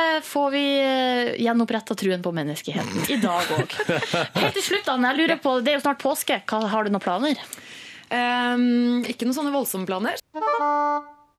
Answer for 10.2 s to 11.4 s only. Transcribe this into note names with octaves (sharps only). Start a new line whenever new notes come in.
D#4
A4
D5
A#4
D4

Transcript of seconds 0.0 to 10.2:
eh, får vi gjenoppretta truen på menneskeheten. I dag òg. Helt til slutt, Anne, jeg lurer på, det er jo snart påske. Har du noen planer? Um, ikke noen sånne voldsomme planer.